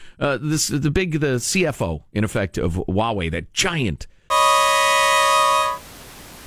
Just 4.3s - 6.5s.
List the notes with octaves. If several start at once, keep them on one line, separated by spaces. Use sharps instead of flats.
C#5 D#5 B5